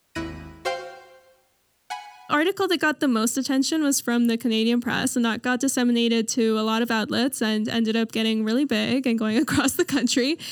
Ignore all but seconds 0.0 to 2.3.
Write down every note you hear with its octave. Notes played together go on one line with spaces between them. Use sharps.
G#1 D#2 E4 F#6 A#6 D#7
F#4 C5 F5 G5
F#5 G#5 B5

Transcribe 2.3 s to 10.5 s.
article that got the most attention was from the Canadian press, and that got disseminated to a lot of outlets and ended up getting really big and going across the country.